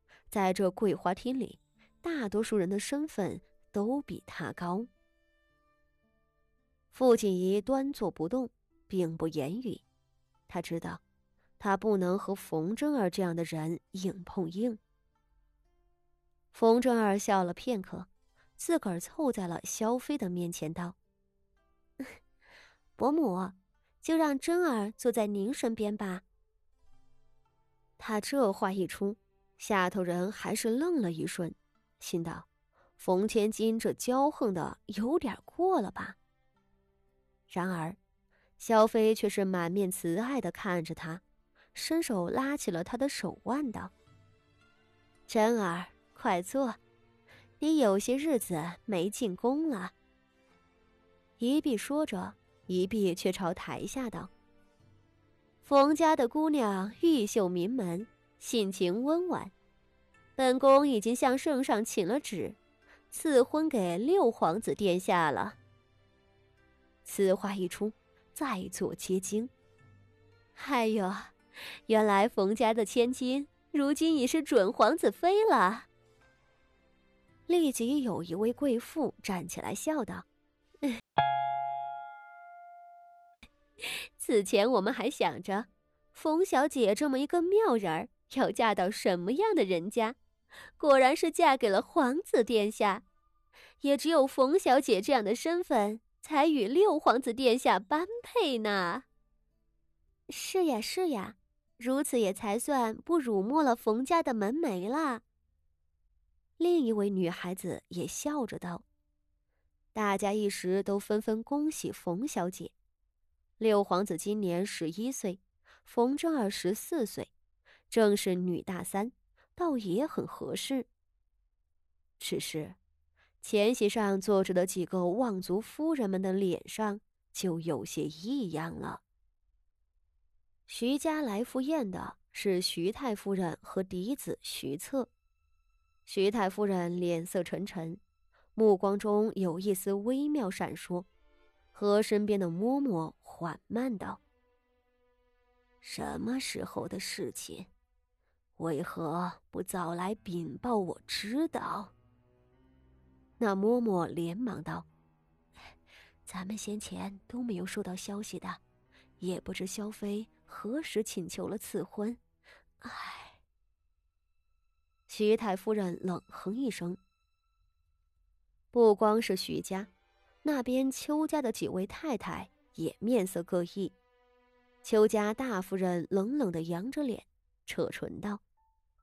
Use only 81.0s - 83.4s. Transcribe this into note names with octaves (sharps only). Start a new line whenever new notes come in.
F5 G#5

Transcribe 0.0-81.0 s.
在这桂花厅里，大多数人的身份都比他高。傅锦仪端坐不动，并不言语。他知道，他不能和冯真儿这样的人硬碰硬。冯真儿笑了片刻，自个儿凑在了萧飞的面前，道：“伯母，就让真儿坐在您身边吧。”他这话一出。下头人还是愣了一瞬，心道：“冯千金这骄横的有点过了吧？”然而，萧妃却是满面慈爱的看着他，伸手拉起了他的手腕，道：“真儿，快坐，你有些日子没进宫了。”一碧说着，一碧却朝台下道：“冯家的姑娘玉秀名门。”性情温婉，本宫已经向圣上请了旨，赐婚给六皇子殿下了。此话一出，在座皆惊。哎呦，原来冯家的千金如今已是准皇子妃了。立即有一位贵妇站起来笑道